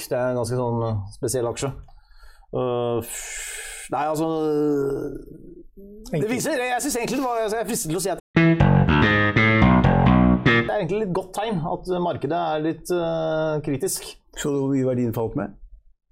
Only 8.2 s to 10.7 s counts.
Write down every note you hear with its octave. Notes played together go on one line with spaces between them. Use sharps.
E3
F#1
D2
G#2
A2
B1
F1
B1
A#2